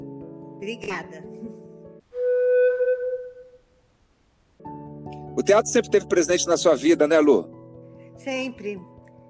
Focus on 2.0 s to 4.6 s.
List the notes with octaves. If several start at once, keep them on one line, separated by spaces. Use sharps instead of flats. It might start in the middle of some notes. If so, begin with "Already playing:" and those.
B4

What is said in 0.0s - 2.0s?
Obrigada.